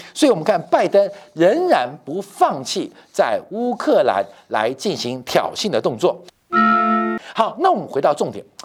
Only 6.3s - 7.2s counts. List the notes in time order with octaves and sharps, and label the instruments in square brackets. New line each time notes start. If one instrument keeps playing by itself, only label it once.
[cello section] A3 [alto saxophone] F4 [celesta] E6 F6 A#6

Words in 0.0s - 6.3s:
所以，我们看拜登仍然不放弃在乌克兰来进行挑衅的动作。